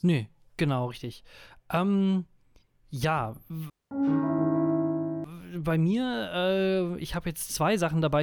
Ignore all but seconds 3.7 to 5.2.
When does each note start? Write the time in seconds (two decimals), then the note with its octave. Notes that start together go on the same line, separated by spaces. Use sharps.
3.91 C#4
4.07 D#3
4.23 E4
4.38 D#3
4.54 E4